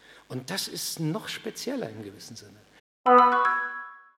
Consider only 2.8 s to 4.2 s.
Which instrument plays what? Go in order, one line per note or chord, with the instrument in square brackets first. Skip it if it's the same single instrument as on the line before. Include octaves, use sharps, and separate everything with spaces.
[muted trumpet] B3 [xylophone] B5 E6
[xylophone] B5 E6
C#6 F#6
E6 G#6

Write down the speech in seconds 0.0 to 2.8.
Und das ist noch spezieller im gewissen Sinne.